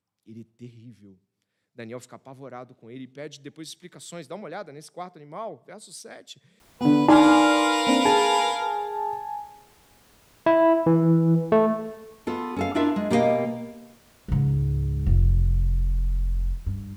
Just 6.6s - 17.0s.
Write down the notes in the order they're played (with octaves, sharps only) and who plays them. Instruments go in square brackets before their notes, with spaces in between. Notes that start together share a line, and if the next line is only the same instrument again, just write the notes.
[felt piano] D3 B3 [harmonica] B4
[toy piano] D#4 [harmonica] A#4 B4 F5 [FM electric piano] D5 C6 F6 [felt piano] G#5
[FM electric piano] A#3 C4 D4
[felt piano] G#4 [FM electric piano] G#5 A5
[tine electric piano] E4
E3
A3
[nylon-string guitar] B3 F4 A4
C#4 A4 F5
D4 E4 F4 A#4 E5
G#3
B2 A#3 G4 G#4 D#5 F5
[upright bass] C#2 G#2
F1
G2